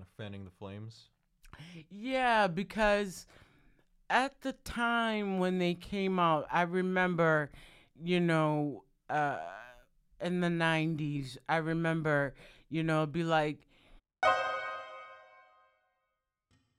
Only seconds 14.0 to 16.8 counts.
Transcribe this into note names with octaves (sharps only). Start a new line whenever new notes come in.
C5 D#5 F#5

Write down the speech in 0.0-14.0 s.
of fanning the flames? Yeah, because at the time when they came out, I remember, you know, uh, in the 90s, I remember, you know, be like,